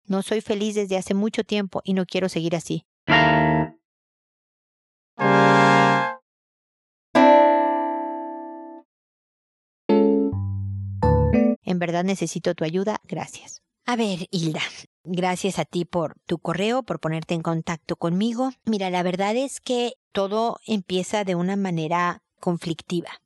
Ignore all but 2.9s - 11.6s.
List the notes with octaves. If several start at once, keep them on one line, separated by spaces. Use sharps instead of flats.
D#2 E4 A4 F5 A#5
C#3 G3 A#3 C5 G#5 A5
C4 D4 E4
G#3 C#4 F4 A4
G2
D#2 A2 D3 B4 A5
A3 B3 D5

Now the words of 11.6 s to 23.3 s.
En verdad necesito tu ayuda. Gracias. A ver, Hilda, gracias a ti por tu correo, por ponerte en contacto conmigo. Mira, la verdad es que todo empieza de una manera conflictiva.